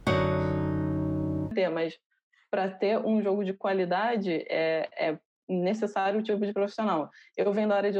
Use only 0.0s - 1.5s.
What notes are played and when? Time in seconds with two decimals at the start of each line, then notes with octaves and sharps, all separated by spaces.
0.07 F#2 D3 D#4 F#4 F#5